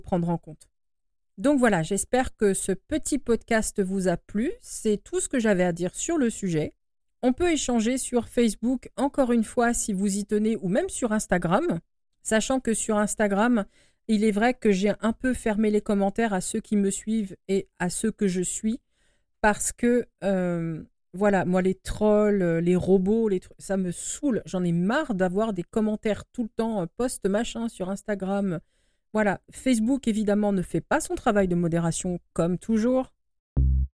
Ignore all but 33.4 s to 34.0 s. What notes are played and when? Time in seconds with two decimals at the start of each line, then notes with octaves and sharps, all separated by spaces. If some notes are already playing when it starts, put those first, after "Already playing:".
33.57 C2